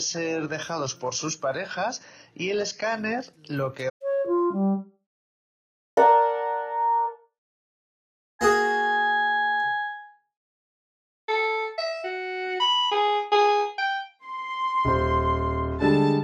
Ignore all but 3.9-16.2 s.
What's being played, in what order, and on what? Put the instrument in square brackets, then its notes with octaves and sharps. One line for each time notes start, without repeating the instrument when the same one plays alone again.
[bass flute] C#5
F4
G3
[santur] A#4 D5 F#5 A5
[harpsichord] A#3 F#4 G#4 [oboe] G#5
[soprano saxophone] A4
E5
F#4
B5
G#4
G#4
G5
[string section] C6
[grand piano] D#1 C5
[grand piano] D3 G3 G#3 [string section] A5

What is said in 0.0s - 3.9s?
ser dejados por sus parejas y el escáner lo que